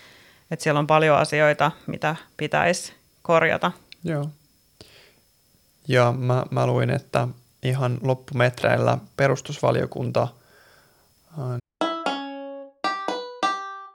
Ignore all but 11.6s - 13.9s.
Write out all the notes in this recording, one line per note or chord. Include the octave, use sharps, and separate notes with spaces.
E4
C#4
G4
B4
G4